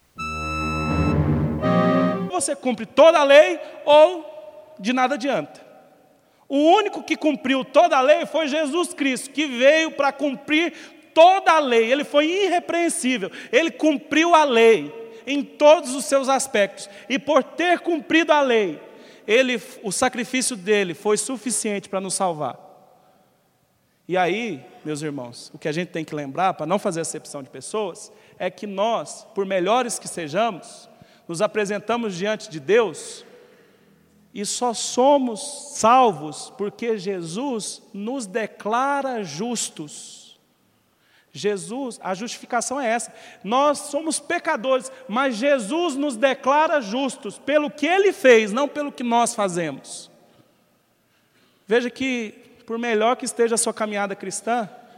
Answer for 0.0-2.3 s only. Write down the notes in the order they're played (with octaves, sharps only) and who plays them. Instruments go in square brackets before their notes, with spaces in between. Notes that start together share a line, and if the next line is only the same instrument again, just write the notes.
[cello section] D#2 [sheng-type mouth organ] E6
[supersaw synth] E2 G2 D3
[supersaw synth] A#2 C4 C#5 [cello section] F3 F#3 G4 [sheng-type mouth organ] D#5